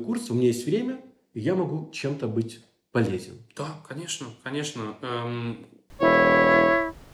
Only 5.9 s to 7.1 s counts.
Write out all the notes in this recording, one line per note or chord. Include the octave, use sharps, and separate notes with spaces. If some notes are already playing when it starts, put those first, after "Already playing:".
E1 E4 C#5